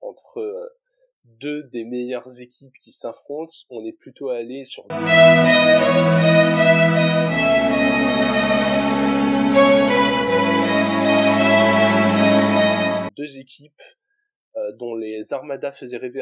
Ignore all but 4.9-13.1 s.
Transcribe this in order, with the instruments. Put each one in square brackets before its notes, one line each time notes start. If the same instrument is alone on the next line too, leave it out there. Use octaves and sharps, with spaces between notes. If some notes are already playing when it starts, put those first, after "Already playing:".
Already playing: [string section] G#2 E3 B3 E4
[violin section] E5
D#5
C#5
D#5
E5
D#5
[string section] C#2 B2 A3 C#4 [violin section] E5
[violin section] D#5
C#5
B4
[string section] G#2 F#3 A3 C#4 E4 [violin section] B4
[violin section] D#5
D#5
E5
E5
D#5
D#5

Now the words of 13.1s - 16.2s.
deux équipes euh, dont les Armada faisaient rêver